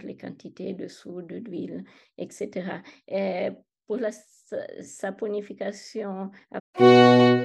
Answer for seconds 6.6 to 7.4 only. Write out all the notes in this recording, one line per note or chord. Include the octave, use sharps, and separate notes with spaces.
B2 F#4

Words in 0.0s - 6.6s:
les quantités de soude, d'huile, etc. Et pour la saponification à